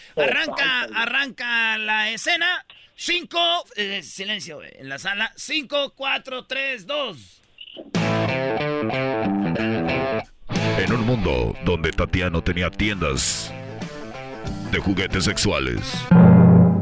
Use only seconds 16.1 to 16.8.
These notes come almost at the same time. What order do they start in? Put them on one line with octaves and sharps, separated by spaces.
F3 B2 G#3 G2